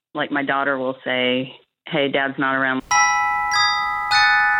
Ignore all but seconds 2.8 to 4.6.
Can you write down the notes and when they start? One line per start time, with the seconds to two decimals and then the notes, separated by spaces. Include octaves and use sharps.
2.91 G#5 B5 E6 B6
3.52 D#6 G#6 B6
4.11 G#5 D#6 F#6 A6 C#7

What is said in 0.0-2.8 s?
Like my daughter will say, "Hey, Dad's not around.